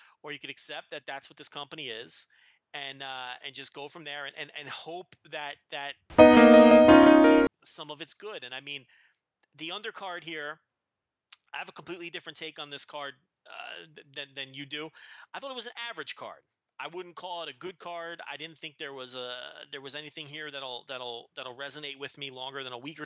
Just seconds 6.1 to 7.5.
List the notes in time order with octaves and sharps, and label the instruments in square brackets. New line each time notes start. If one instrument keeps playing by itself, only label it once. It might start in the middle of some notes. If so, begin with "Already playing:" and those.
[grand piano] B3 D#4 [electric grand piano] D#5
[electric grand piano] A#3
D#5
D#5
[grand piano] C#4 F4 [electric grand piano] D#4
[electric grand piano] D#4
A#4